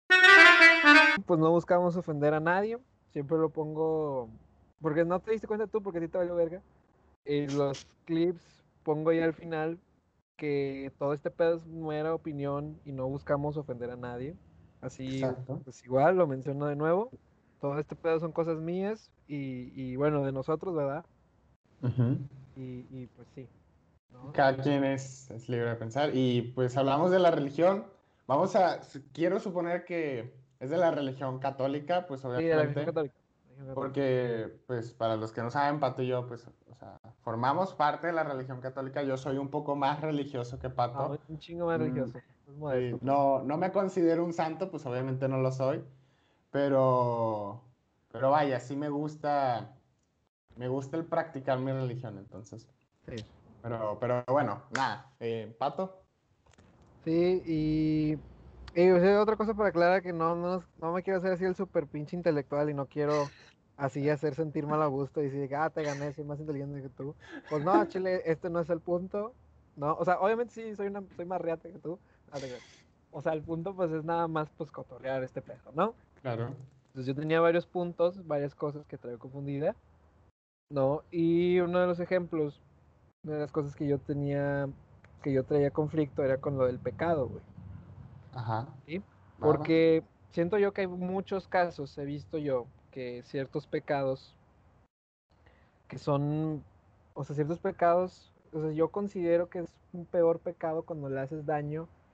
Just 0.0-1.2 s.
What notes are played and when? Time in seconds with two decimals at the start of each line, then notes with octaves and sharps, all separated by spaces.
0.11 F#4
0.23 F#4
0.27 G4
0.37 E4
0.44 F4
0.60 E4
0.85 D4
0.94 D#4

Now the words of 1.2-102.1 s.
pues no buscamos ofender a nadie, siempre lo pongo porque no te diste cuenta tú, porque a ti te valió verga. En los clips pongo ya al final que todo este pedo es nueva opinión y no buscamos ofender a nadie. Así, pues igual, lo menciono de nuevo. Todo este pedo son cosas mías y, bueno, de nosotros, ¿verdad? y, pues sí. Cada quien es, es, libre de pensar. Y pues hablamos de la religión. Vamos a, quiero suponer que es de la religión católica, pues obviamente. Sí, de la religión católica. Porque, pues, para los que no saben, Pato y yo, pues, o sea, formamos parte de la religión católica. Yo soy un poco más religioso que Pato. Ah, un chingo más religioso. Mm, no, no me considero un santo, pues obviamente no lo soy. Pero, pero vaya, sí me gusta, me gusta el practicar mi religión, entonces. Sí. Pero, pero bueno, nada. Eh, Pato. Sí, y y otra cosa para aclarar que no, no, me quiero hacer así el super pinche intelectual y no quiero así hacer sentir mal a gusto y decir, ah, te gané, soy más inteligente que tú. Pues no, Chile, este no es el punto. No, o sea, obviamente sí, soy, una, soy más riata que tú. Ah, o sea, el punto pues es nada más pues cotorrear este pedo, ¿no? Claro. Entonces yo tenía varios puntos, varias cosas que traigo confundida, ¿no? Y uno de los ejemplos, una de las cosas que yo tenía, que yo traía conflicto era con lo del pecado, güey. Ajá. ¿sí? Porque siento yo que hay muchos casos, he visto yo, que ciertos pecados que son, o sea, ciertos pecados o sea, yo considero que es un peor pecado cuando le haces daño